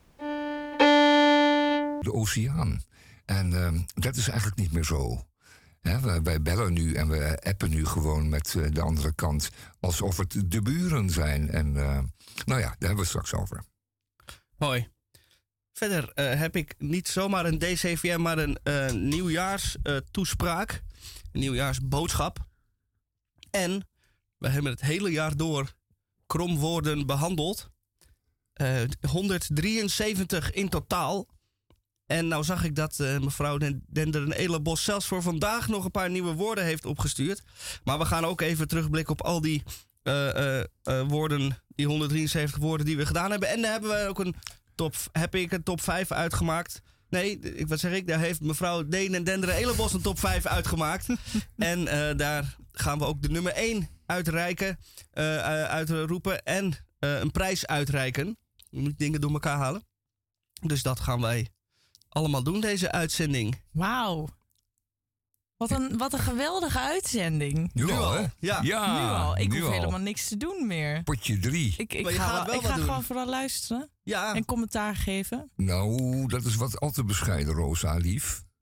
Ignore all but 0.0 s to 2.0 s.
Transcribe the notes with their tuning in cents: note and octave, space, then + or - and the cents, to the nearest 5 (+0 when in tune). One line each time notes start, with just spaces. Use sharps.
D4 +5
D4 -5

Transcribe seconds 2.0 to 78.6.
de oceaan. En ehm, dat is eigenlijk niet meer zo. Hè, wij, bellen nu en we appen nu gewoon met eh, de andere kant. Alsof het de buren zijn. En eh, nou ja, daar hebben we straks over. Mooi. Verder eh, heb ik niet zomaar een DCVM, maar een eh nieuwjaarstoespraak. een nieuwjaarsboodschap. En we hebben het hele jaar door kromwoorden behandeld. Eh 173 in totaal. En nou zag ik dat eh, mevrouw Den- Dender een Elenbos zelfs voor vandaag nog een paar nieuwe woorden heeft opgestuurd. Maar we gaan ook even terugblikken op al die eh, eh, eh, woorden, die 173 woorden die we gedaan hebben. En daar hebben we ook een top, heb ik een top 5 uitgemaakt. Nee, ik- wat zeg ik? Daar heeft mevrouw Deen en Denderen Elenbos een top 5 uitgemaakt. en eh, daar gaan we ook de nummer 1 uitreiken, eh, eh, uitroepen en een prijs uitreiken. Je moet dingen door elkaar halen. Dus dat gaan wij allemaal doen, deze uitzending. Wauw. Wat een, wat een geweldige uitzending. Nu, al, hè? Ja. ja nu al. Ik nu hoef al. helemaal niks te doen meer. Potje drie. Ik, ga, wel- wel ik ga doen. gewoon vooral luisteren Ja, en commentaar geven. Nou, dat is wat al te bescheiden, Rosa, lief.